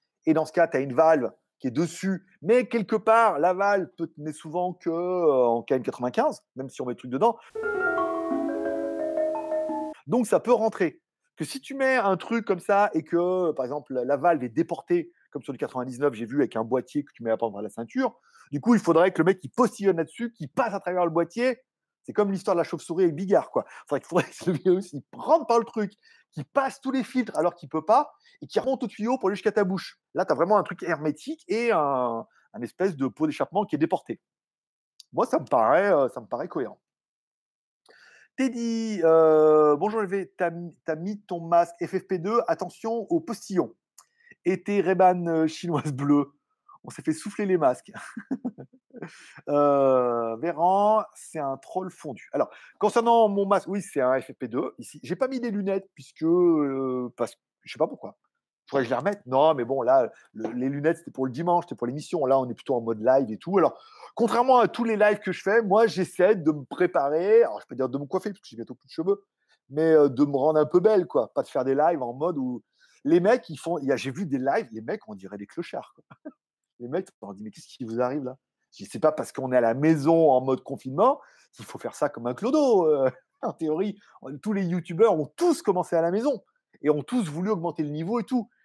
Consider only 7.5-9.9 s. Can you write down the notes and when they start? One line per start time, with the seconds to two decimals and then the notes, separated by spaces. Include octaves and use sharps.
7.55 A4
7.63 G#4 B4
7.74 F#4
7.80 B4
7.86 E4
7.96 E4 C#6
8.14 C#6
8.31 C#4 E4
8.49 C#5
8.54 G#4
8.65 E4 C#5
8.83 C#5
8.99 D#5
9.17 D#5
9.35 A5
9.51 D#5
9.69 D#4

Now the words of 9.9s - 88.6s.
donc ça peut rentrer. Que si tu mets un truc comme ça et que, par exemple, la valve est déportée comme sur le 99, j'ai vu avec un boîtier que tu mets à prendre à la ceinture. Du coup, il faudrait que le mec qui postillonne là-dessus, qui passe à travers le boîtier. C'est comme l'histoire de la chauve-souris avec Bigard, quoi. Il faudrait, que le virus, il rentre par le truc, qui passe tous les filtres alors qu'il peut pas, et qui remonte au tuyau pour aller jusqu'à ta bouche. Là, tu as vraiment un truc hermétique et un, espèce de pot d'échappement qui est déporté. Moi, ça me paraît, euh, ça me paraît cohérent. Teddy, euh, bonjour LV, tu as, mis ton masque FFP2, attention au postillon été Reban euh, chinoise bleue. On s'est fait souffler les masques. euh, Véran, c'est un troll fondu. Alors, concernant mon masque, oui, c'est un FFP2. Ici, j'ai pas mis des lunettes puisque, euh, parce que je sais pas pourquoi. Faudrait que je les remette. Non, mais bon, là, les lunettes, c'était pour le dimanche, c'était pour l'émission. Là, on est plutôt en mode live et tout. Alors, contrairement à tous les lives que je fais, moi, j'essaie de me préparer. Alors, je peux dire de me coiffer parce que j'ai bientôt plus de cheveux, mais euh, de me rendre un peu belle, quoi. Pas de faire des lives en mode où Les mecs, ils font. J'ai vu des lives, les mecs, on dirait des clochards. Les mecs, on leur dit, mais qu'est-ce qui vous arrive là? Je c'est pas parce qu'on est à la maison en mode confinement qu'il faut faire ça comme un clodo. euh. En théorie, tous les youtubeurs ont tous commencé à la maison et ont tous voulu augmenter le niveau et tout.